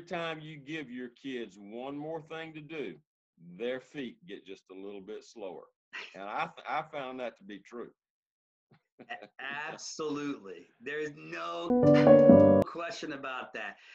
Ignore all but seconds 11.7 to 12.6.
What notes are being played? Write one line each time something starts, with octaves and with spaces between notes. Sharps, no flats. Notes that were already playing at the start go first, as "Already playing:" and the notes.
Already playing: B3
D3 D5
A#3 C#5
G2 D5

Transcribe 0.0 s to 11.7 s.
time you give your kids one more thing to do, their feet get just a little bit slower. And I, I found that to be true. Absolutely. There's no